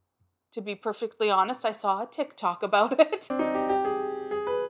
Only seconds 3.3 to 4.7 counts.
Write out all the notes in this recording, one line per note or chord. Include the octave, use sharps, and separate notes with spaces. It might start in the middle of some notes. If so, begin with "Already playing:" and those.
Already playing: C4 D4
D#4
G4
G4
G#4
G#4
B4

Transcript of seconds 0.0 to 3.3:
to be perfectly honest, I saw a TikTok about it.